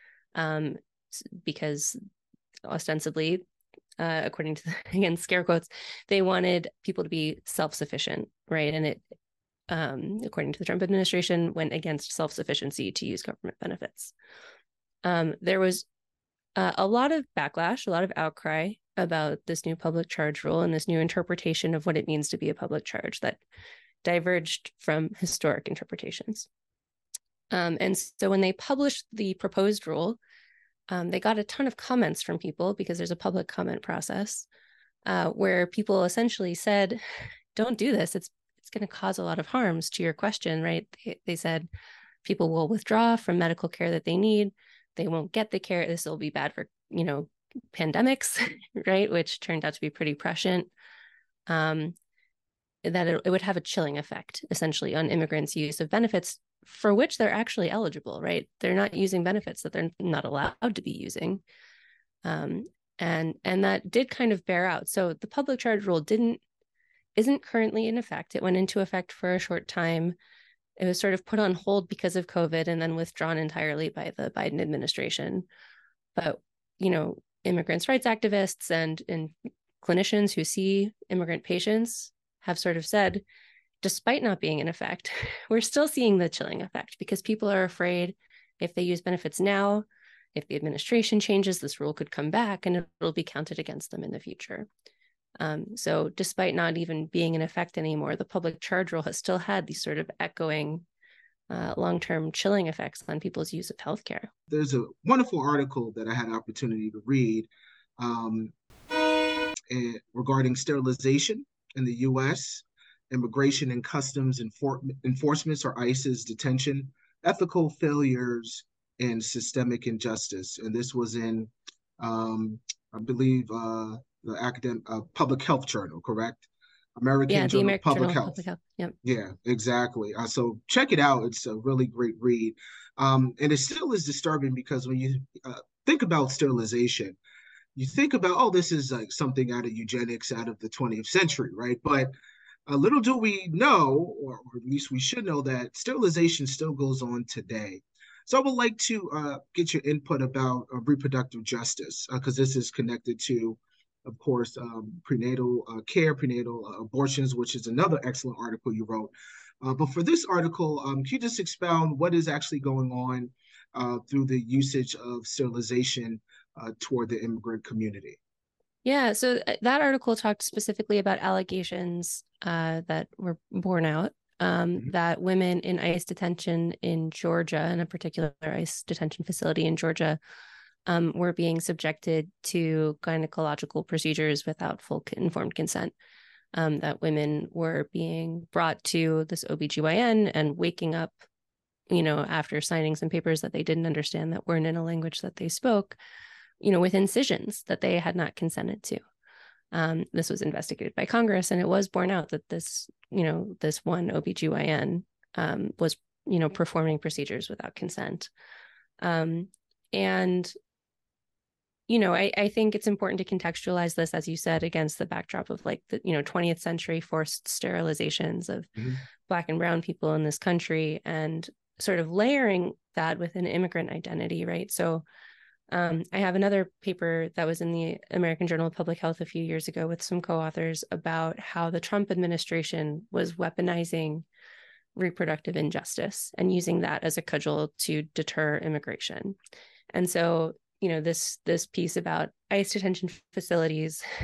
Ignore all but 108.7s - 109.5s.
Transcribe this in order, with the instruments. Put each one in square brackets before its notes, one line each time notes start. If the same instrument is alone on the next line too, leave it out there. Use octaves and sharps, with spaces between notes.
[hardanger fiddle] D#4 [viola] B4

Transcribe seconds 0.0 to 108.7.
um, because ostensibly, uh, according to the, again scare quotes, they wanted people to be self sufficient, right? And it, um, according to the Trump administration, went against self sufficiency to use government benefits. Um, there was uh, a lot of backlash, a lot of outcry about this new public charge rule and this new interpretation of what it means to be a public charge that diverged from historic interpretations. Um, and so when they published the proposed rule, um, they got a ton of comments from people because there's a public comment process uh, where people essentially said, "Don't do this. It's it's going to cause a lot of harms." To your question, right? They, they said people will withdraw from medical care that they need. They won't get the care. This will be bad for you know pandemics, right? Which turned out to be pretty prescient. Um, that it, it would have a chilling effect essentially on immigrants' use of benefits for which they're actually eligible, right? They're not using benefits that they're not allowed to be using. Um, and and that did kind of bear out. So the public charge rule didn't isn't currently in effect. It went into effect for a short time. It was sort of put on hold because of COVID and then withdrawn entirely by the Biden administration. But you know, immigrants' rights activists and and clinicians who see immigrant patients have sort of said despite not being in effect, we're still seeing the chilling effect because people are afraid if they use benefits now, if the administration changes, this rule could come back and it'll be counted against them in the future. Um, so, despite not even being in effect anymore, the public charge rule has still had these sort of echoing uh, long-term chilling effects on people's use of healthcare. There's a wonderful article that I had an opportunity to read um,